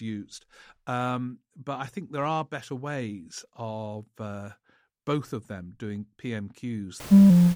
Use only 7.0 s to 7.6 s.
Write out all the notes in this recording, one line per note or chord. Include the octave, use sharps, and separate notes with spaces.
G3
F3